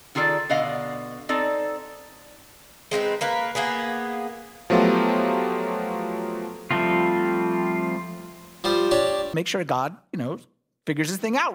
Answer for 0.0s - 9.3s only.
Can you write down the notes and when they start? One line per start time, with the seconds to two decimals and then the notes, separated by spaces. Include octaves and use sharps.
0.15 D#3 F4 G#4 A4 D5
0.50 B2 D3 B3 D#5 F5 F#5
1.29 C4 D#4 A4 D5
2.91 G#3 C4 D#4 B4
3.21 A#3 A#4 B4
3.55 A#3 B3 G#4 B4
4.70 F3 F#3 A3 B3 F4 G4
6.71 F3 G3 A3 C4 F4
8.64 F3 G3 C5
8.91 D4 G4 C#5 D5